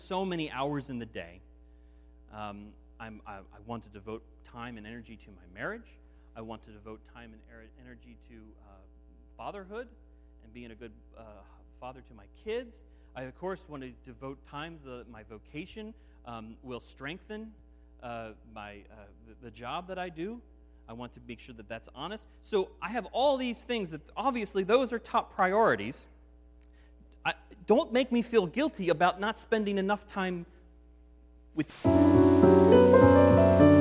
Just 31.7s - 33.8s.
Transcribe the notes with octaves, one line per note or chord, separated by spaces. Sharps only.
F#2 E4
D4
E4
F#2 F#4
F#3 G4
A4
B3 B4
B4
C5
F#2
D5
F#2
E5
D3 D5